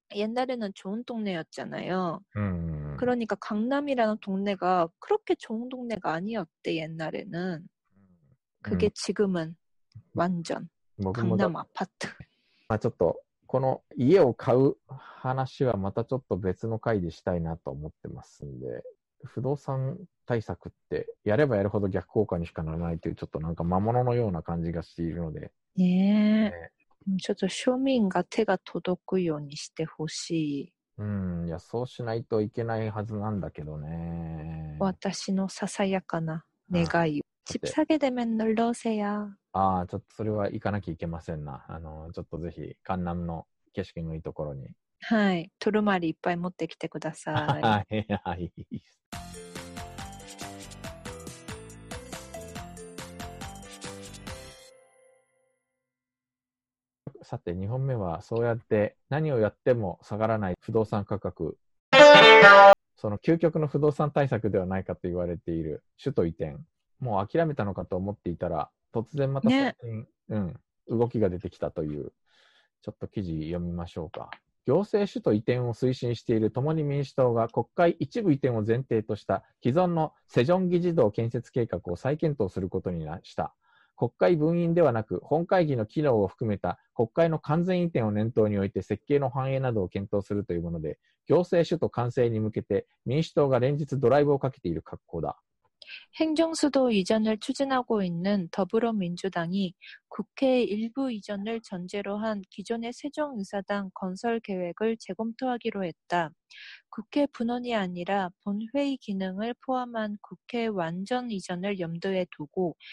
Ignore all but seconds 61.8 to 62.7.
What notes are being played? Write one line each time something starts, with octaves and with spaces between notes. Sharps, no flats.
C4
D4
G3
A3
G3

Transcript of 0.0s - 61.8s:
옛날에는 좋은 동네였잖아요. うん。 그러니까 강남이라는 동네가 그렇게 좋은 동네가 아니었대, 옛날에는. 그게 음. 지금은 완전 僕もだ 강남 아파트. まあちょっと、この家を買う話はまたちょっと別の回でしたいなと思ってますんで、 不動産対策ってやればやるほど逆効果にしかならないというちょっとなんか魔物のような感じがしているので、 예. ね 음, 저도 쇼민과 태가 도덕구 요니 시대 호시. うん、いや、そうしないといけないはずなんだけどね。私のささやかな願いを。チップ下げでめんのろせや。ああ、ちょっとそれは行かなきゃいけませんな。あの、ちょっとぜひ、カンナムの景色のいいところに。はい。トルマリいっぱい持ってきてください。はい、はい。さて、2本目は、そうやって何をやっても下がらない不動産価格、